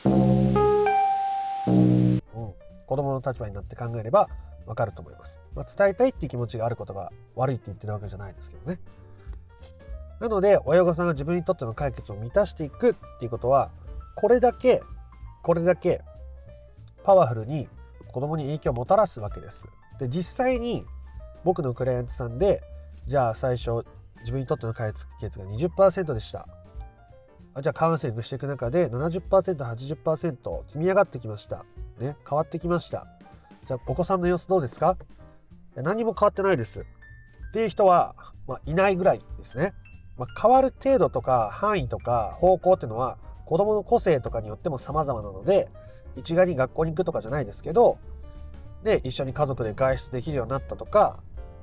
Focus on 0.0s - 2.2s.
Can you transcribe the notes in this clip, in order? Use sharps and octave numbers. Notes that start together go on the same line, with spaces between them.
C2
G#4
G5
B1